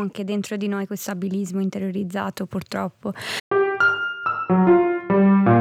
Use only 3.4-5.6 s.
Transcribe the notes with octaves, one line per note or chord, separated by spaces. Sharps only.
G4
F6
E6
F#3
F4
G3
A#2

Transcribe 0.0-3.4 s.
anche dentro di noi questo abilismo interiorizzato purtroppo